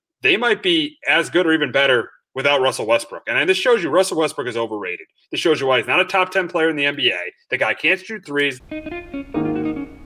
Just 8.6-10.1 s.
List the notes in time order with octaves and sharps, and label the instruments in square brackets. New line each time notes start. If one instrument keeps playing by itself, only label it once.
[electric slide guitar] D#4
D#4
F4
C#4
[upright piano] G#2 D#3 A#3 [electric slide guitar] D#4
[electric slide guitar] F4
F#4
D#4
C#4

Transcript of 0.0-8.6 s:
they might be as good or even better without Russell Westbrook. And this shows you Russell Westbrook is overrated. This shows you why he's not a top 10 player in the NBA. The guy can't shoot threes.